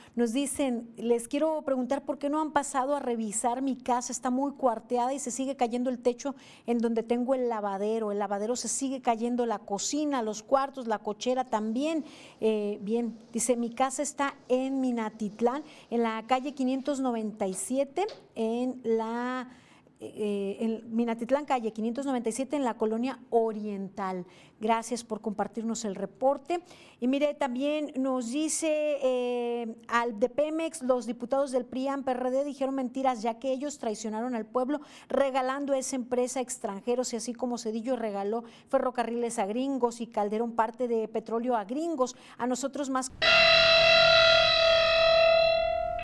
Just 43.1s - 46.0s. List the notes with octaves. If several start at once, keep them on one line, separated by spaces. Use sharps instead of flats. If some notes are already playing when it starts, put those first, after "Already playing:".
E5 F5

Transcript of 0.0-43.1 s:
Nos dicen, les quiero preguntar por qué no han pasado a revisar mi casa. Está muy cuarteada y se sigue cayendo el techo en donde tengo el lavadero. El lavadero se sigue cayendo, la cocina, los cuartos, la cochera también. Eh, bien, dice, mi casa está en Minatitlán, en la calle 597, en la eh, en Minatitlán, calle 597, en la colonia Oriental. Gracias por compartirnos el reporte. Y mire, también nos dice eh, al de Pemex, los diputados del PRIAN PRD dijeron mentiras, ya que ellos traicionaron al pueblo regalando esa empresa a extranjeros y así como Cedillo regaló ferrocarriles a gringos y Calderón parte de petróleo a gringos, a nosotros más